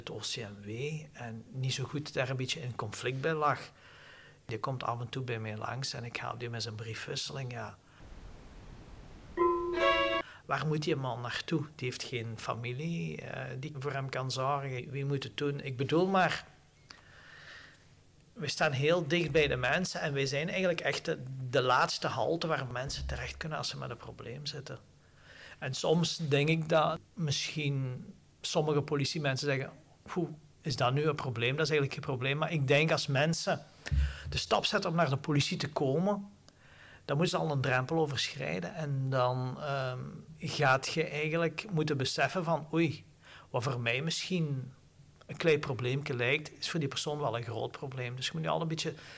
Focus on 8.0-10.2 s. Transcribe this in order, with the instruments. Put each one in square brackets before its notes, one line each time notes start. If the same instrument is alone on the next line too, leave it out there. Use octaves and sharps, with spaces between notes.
[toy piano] F4 F#4 A#4
[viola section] E4 C#5